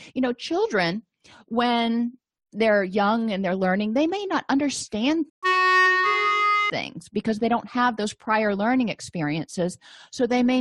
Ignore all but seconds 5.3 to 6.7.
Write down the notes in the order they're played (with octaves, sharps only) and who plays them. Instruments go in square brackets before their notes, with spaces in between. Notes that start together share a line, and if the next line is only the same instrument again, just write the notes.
[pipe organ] F#4
G#4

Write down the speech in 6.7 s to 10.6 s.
things because they don't have those prior learning experiences. So they may